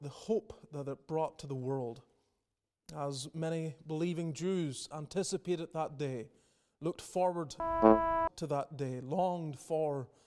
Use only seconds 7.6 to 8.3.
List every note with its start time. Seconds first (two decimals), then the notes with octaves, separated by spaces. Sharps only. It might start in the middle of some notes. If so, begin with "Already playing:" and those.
Already playing: E4
7.82 A2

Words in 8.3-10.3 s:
to that day, longed for